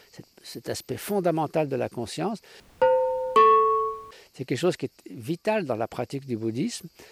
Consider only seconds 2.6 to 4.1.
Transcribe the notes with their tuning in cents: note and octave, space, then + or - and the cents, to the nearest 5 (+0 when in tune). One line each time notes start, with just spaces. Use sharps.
C5 -25 A#5 -45
A4 +0 C#6 +0